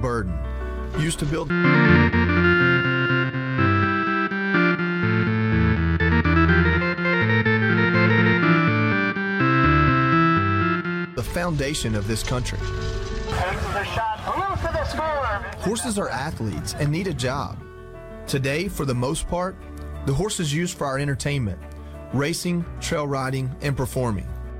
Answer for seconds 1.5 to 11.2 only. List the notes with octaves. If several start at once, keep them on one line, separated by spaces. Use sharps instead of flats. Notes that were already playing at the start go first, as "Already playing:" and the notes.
Already playing: F3
D3 C4
A#3
F2 A3
A#3
F2 A#3
D4
F3
F4
C3
C3
C3
C3
G2 E4
G3
G3
G3
F3 D4
F3
A2
A2
E2
E2
E2 A4
A#3
E2 D4
E4
F3 G4
A#4
F3
C5
F3
C5
A#4
A2
A#4
A2 A4
G4
F3
A#4
A2 C5
A#4
F3
A#4
E3 D4
A2
G3
G3
C3 E4
D2
C3
E3
G2
F3
F3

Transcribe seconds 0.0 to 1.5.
burden, used to build